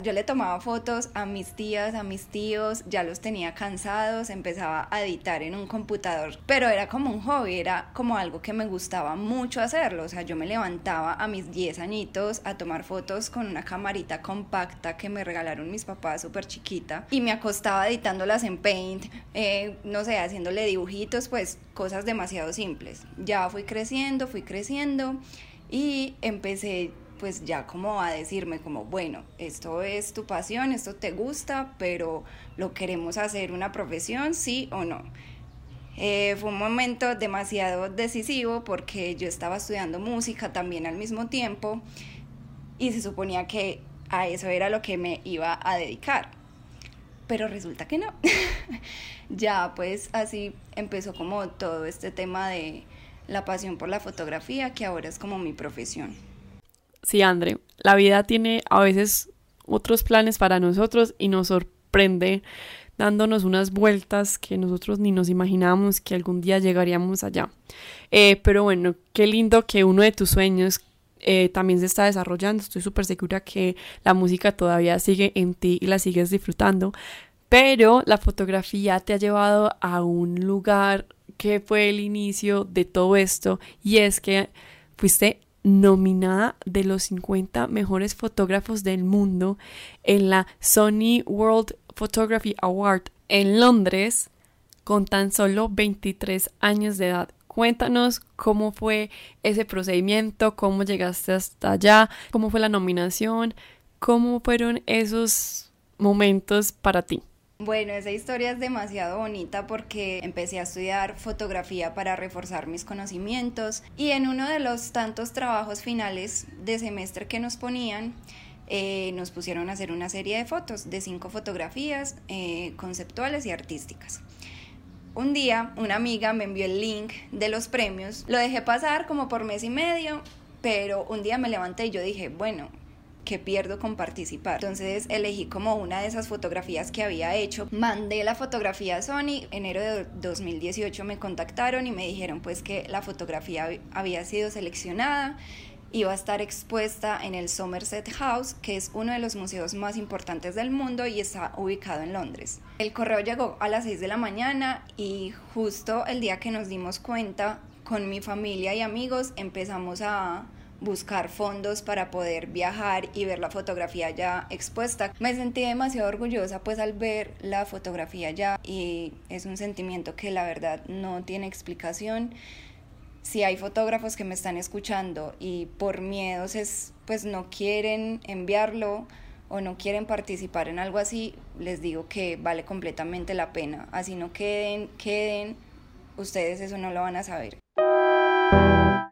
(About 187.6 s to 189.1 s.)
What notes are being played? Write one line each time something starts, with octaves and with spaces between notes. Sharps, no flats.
E4 F#4 D#5 G5
E2 B2 E3 G3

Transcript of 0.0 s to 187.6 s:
yo le tomaba fotos a mis tías, a mis tíos, ya los tenía cansados, empezaba a editar en un computador, pero era como un hobby, era como algo que me gustaba mucho hacerlo, o sea, yo me levantaba a mis 10 añitos a tomar fotos con una camarita compacta que me regalaron mis papás súper chiquita y me acostaba editándolas en Paint, eh, no sé, haciéndole dibujitos, pues cosas demasiado simples. Ya fui creciendo, fui creciendo y empecé pues ya como a decirme como, bueno, esto es tu pasión, esto te gusta, pero lo queremos hacer una profesión, sí o no. Eh, fue un momento demasiado decisivo porque yo estaba estudiando música también al mismo tiempo y se suponía que a eso era lo que me iba a dedicar. Pero resulta que no. ya pues así empezó como todo este tema de la pasión por la fotografía que ahora es como mi profesión. Sí, André, la vida tiene a veces otros planes para nosotros y nos sorprende dándonos unas vueltas que nosotros ni nos imaginábamos que algún día llegaríamos allá. Eh, pero bueno, qué lindo que uno de tus sueños eh, también se está desarrollando. Estoy súper segura que la música todavía sigue en ti y la sigues disfrutando. Pero la fotografía te ha llevado a un lugar que fue el inicio de todo esto y es que fuiste nominada de los 50 mejores fotógrafos del mundo en la Sony World Photography Award en Londres con tan solo 23 años de edad. Cuéntanos cómo fue ese procedimiento, cómo llegaste hasta allá, cómo fue la nominación, cómo fueron esos momentos para ti. Bueno, esa historia es demasiado bonita porque empecé a estudiar fotografía para reforzar mis conocimientos y en uno de los tantos trabajos finales de semestre que nos ponían, eh, nos pusieron a hacer una serie de fotos, de cinco fotografías eh, conceptuales y artísticas. Un día una amiga me envió el link de los premios, lo dejé pasar como por mes y medio, pero un día me levanté y yo dije, bueno, que pierdo con participar. Entonces elegí como una de esas fotografías que había hecho. Mandé la fotografía a Sony. Enero de 2018 me contactaron y me dijeron pues que la fotografía había sido seleccionada iba a estar expuesta en el Somerset House, que es uno de los museos más importantes del mundo y está ubicado en Londres. El correo llegó a las 6 de la mañana y justo el día que nos dimos cuenta, con mi familia y amigos empezamos a, buscar fondos para poder viajar y ver la fotografía ya expuesta. Me sentí demasiado orgullosa pues al ver la fotografía ya y es un sentimiento que la verdad no tiene explicación. Si hay fotógrafos que me están escuchando y por miedos es pues no quieren enviarlo o no quieren participar en algo así, les digo que vale completamente la pena. Así no queden, queden, ustedes eso no lo van a saber.